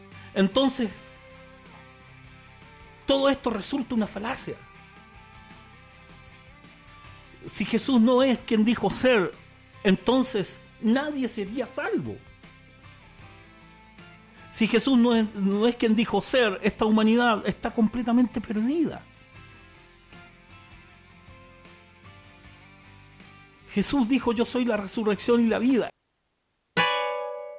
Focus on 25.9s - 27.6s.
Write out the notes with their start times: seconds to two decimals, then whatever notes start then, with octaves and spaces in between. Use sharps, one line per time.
26.77 B4 C#5 D5 G#5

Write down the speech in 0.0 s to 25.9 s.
entonces todo esto resulta una falacia. Si Jesús no es quien dijo ser, entonces nadie sería salvo. Si Jesús no es, no es quien dijo ser, esta humanidad está completamente perdida. Jesús dijo yo soy la resurrección y la vida.